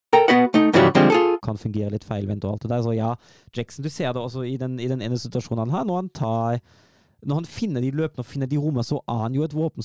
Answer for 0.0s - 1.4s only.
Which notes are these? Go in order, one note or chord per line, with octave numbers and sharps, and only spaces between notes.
A4 A#4 G5 A#5
B3 F#4 B4 D#5 F#5
A3 D#4
G#2 C#3 E3 F3 G3 F#4
D3 F3 G3 G#3 C4
F4 G#4 A4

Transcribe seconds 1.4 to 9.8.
kan fungere litt feilvendt og alt det der. Så ja, Jackson, du ser det også i den, i den ene situasjonen han har. Når han tar Når han finner de løpene og finner de rommene, så er han jo et våpen,